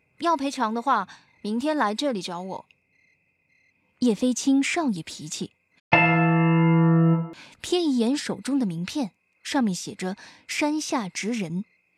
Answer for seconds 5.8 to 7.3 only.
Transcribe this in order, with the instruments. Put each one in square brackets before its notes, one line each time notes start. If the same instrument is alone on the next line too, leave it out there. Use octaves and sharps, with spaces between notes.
[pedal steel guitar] E3 F5 A5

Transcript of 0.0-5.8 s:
要赔偿的话，明天来这里找我。叶飞青少爷脾气，